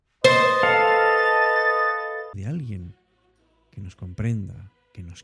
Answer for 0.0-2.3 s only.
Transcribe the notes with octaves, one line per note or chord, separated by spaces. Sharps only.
B4 C5 D#5 A6
A4 F5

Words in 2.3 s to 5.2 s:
de alguien que nos comprenda, que nos